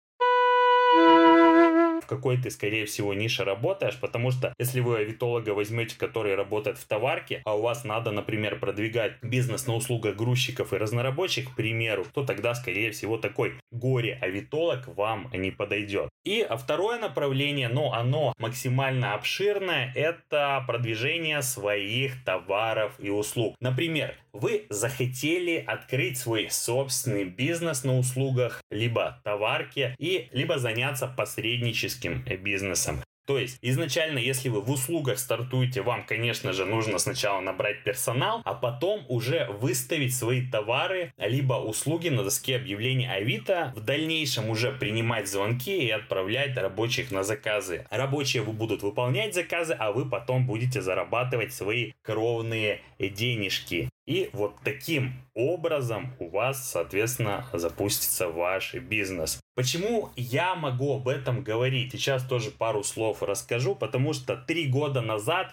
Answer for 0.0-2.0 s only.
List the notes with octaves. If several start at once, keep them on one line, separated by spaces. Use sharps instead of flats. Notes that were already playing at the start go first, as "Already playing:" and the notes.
B4
E4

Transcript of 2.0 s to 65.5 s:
в какой ты, скорее всего, нише работаешь, потому что если вы авитолога возьмете, который работает в товарке, а у вас надо, например, продвигать бизнес на услугах грузчиков и разнорабочих, к примеру, то тогда, скорее всего, такой горе-авитолог вам не подойдет. И второе направление, но оно максимально обширное, это продвижение своих товаров и услуг. Например, вы захотели открыть свой собственный бизнес на услугах, либо товарки, и либо заняться посредническим бизнесом. То есть изначально, если вы в услугах стартуете, вам, конечно же, нужно сначала набрать персонал, а потом уже выставить свои товары либо услуги на доске объявлений Авито, в дальнейшем уже принимать звонки и отправлять рабочих на заказы. Рабочие будут выполнять заказы, а вы потом будете зарабатывать свои кровные денежки. И вот таким образом у вас, соответственно, запустится ваш бизнес. Почему я могу об этом говорить? Сейчас тоже пару слов расскажу, потому что три года назад